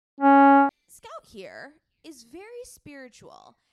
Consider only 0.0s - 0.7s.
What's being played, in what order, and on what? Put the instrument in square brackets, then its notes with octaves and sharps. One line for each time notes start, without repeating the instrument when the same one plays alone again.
[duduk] C#4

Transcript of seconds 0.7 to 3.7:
Scout here is very spiritual